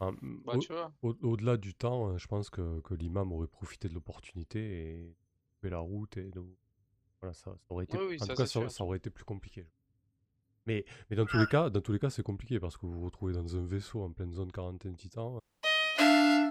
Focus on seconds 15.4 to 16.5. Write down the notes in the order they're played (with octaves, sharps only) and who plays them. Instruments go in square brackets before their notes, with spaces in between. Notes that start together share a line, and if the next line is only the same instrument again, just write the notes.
[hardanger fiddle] D#5
[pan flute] D4 [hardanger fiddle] E5 F5